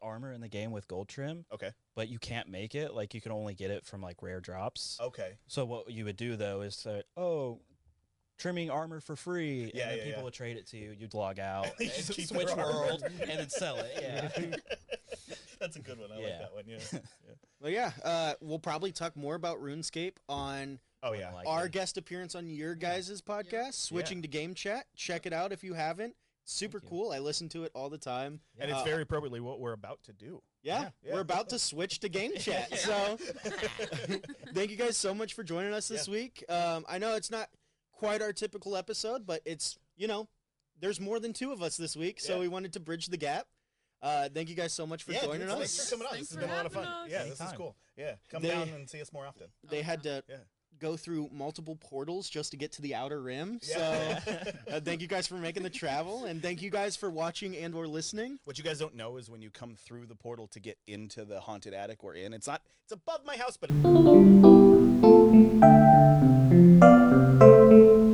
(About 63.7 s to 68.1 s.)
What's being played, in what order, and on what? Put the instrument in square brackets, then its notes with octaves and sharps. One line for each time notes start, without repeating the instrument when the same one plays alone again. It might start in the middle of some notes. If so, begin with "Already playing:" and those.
Already playing: [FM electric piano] D3
B2 F4
E4
D4 F4
G3
B3 E4 G4
B2
A3 F4 A4
A3
D3 E5 G5
D3
C3
F3
B3 D5 F5
C3
A3 C5 E5
A3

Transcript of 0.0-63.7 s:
armor in the game with gold trim, okay, but you can't make it. Like you can only get it from like rare drops. okay. So what you would do though is say, "Oh, trimming armor for free," Yeah, and then yeah, people yeah. would trade it to you. You'd log out, You and keep switch world, and then sell it. Yeah, That's a good one. I like that one. Yeah. yeah. Well, yeah, uh, we'll probably talk more about RuneScape on Oh yeah. Like our guest appearance on your guys' podcast, switching to Game Chat. Check it out if you haven't. Super you. cool. I listen to it all the time. and it's Uh, very appropriately what we're about to do. Yeah, Yeah, yeah. we're about to switch to Game Chat. So, thank you guys so much for joining us this week. Um, I know it's not quite our typical episode, but it's you know, there's more than two of us this week, so Yeah. we wanted to bridge the gap. Uh, thank you guys so much for yeah, joining dude, us. Thanks for coming on. Thanks this has for been a lot of having fun. us. Yeah, this is Anytime. cool. Yeah, come They- down and see us more often. They had to Yeah. Go through multiple portals just to get to the outer rim. Yeah. So uh, thank you guys for making the travel, and thank you guys for watching and or listening. What you guys don't know is when you come through the portal to get into the haunted attic we're in, it's not it's above my house, but